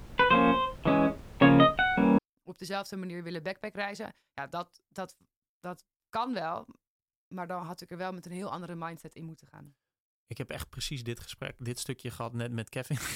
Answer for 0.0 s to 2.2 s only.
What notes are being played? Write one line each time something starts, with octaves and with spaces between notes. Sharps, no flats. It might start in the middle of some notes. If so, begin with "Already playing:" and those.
B4
F3 A#3 C#4 C5
E3 G#3 C#4
C#3 F3 A#3 C#4 C#5
D#5
F#5
E3 G3 A#3 C#4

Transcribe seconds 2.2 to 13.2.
op dezelfde manier willen backpackreizen. Ja, dat, dat, dat kan wel. Maar dan had ik er wel met een heel andere mindset in moeten gaan. Ik heb echt precies dit gesprek, dit stukje gehad net met Kevin.